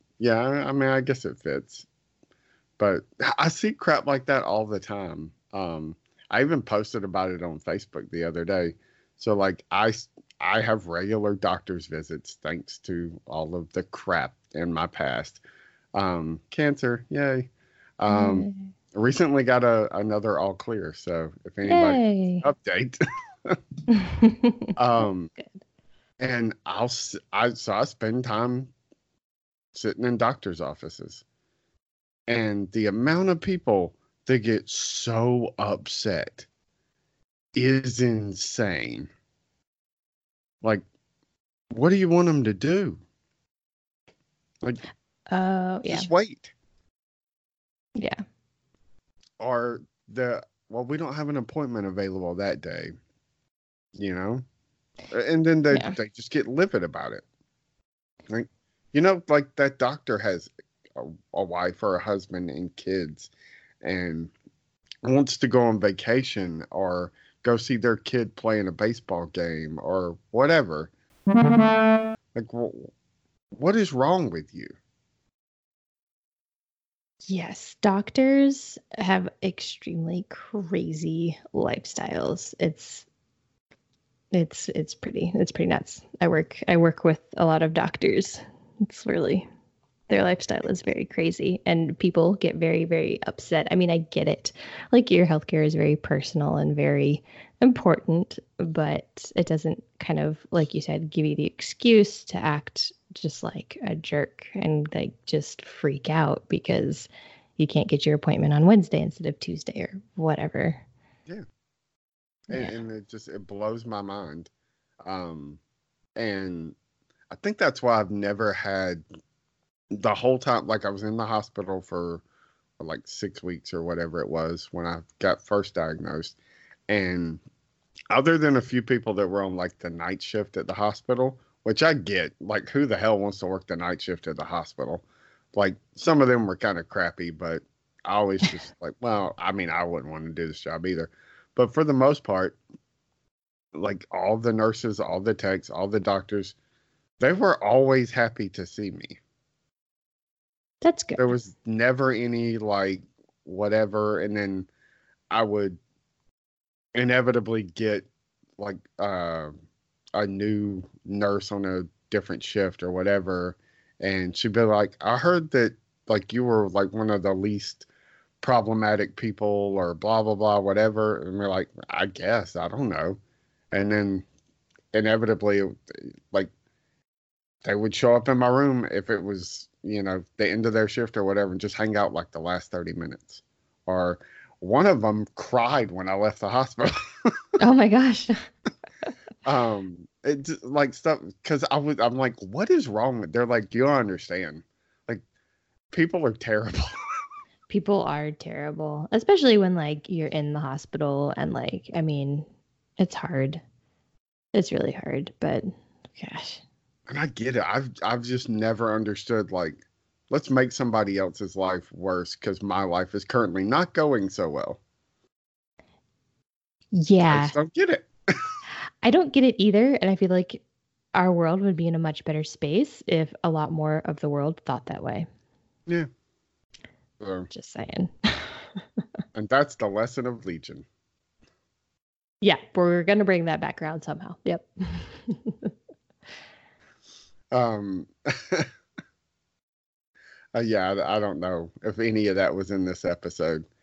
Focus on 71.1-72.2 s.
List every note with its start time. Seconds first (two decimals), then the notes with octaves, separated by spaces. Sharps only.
71.27 G3
71.34 A#3
71.42 D3
71.49 A#3
71.57 A3